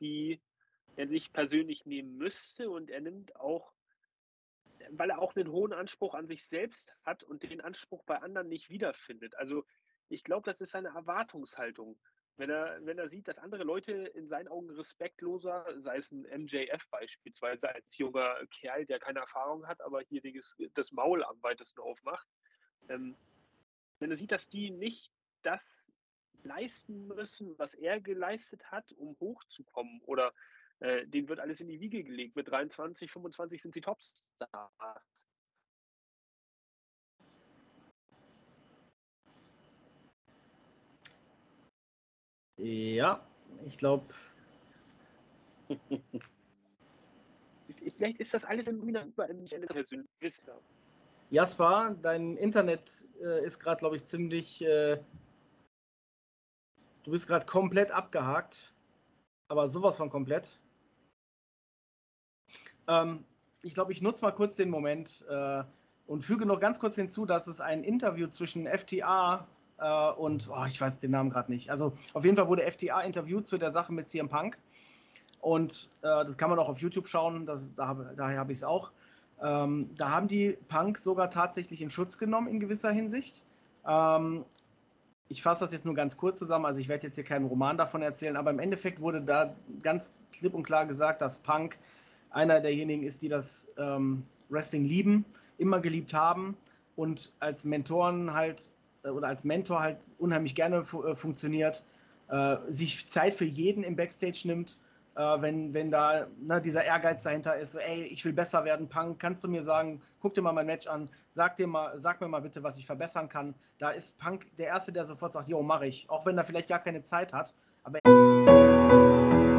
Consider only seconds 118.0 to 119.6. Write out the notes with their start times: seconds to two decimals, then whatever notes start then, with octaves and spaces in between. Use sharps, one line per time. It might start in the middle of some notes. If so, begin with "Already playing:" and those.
118.05 B2 B4
118.47 E2 C#5
118.89 B2 B4
119.31 E2